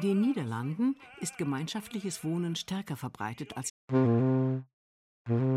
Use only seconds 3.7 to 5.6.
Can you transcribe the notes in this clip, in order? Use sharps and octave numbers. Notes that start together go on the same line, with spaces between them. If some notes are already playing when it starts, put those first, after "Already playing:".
C3
A#2
C3
A#2
C3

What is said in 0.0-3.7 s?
den Niederlanden ist gemeinschaftliches Wohnen stärker verbreitet als